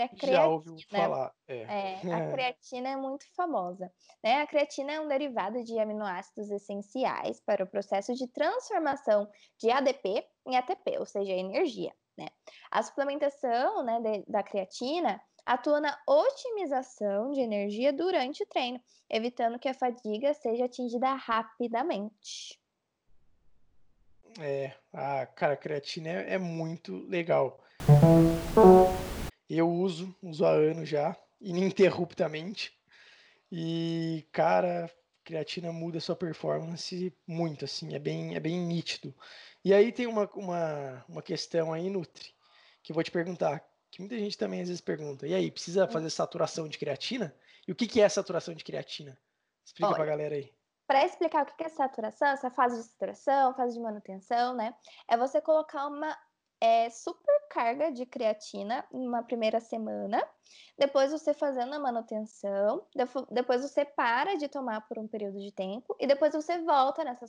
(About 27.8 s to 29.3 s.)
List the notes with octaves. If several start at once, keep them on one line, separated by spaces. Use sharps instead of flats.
D3
E3
A3
F#3